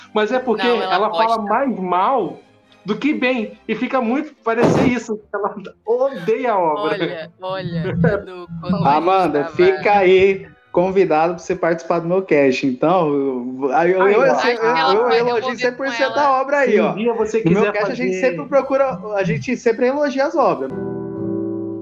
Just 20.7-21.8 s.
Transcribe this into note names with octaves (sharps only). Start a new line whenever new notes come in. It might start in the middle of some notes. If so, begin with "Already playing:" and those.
Already playing: E2 B2 G3 B4
A2 G3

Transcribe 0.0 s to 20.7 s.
Mas é porque Não, ela ela, fala mais mal do que bem. E fica muito parecer isso. Ela odeia a obra. Olha, olha. Amanda, tava- fica aí convidado pra você participar do meu cast. Então, eu, aí eu, eu, Ai, eu, eu, ela eu vai elogio devolver com 100% ela. da obra aí, ó. você No meu cast a gente fazer- sempre procura, a gente sempre elogia as obras,